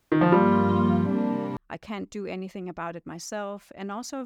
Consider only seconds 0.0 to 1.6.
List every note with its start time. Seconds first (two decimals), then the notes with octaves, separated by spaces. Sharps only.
0.12 D#3
0.21 F3
0.32 G2 F3 G3 A#3 F4
1.09 C3 G3 A#3 D4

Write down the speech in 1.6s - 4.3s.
I can't do anything about it myself, and also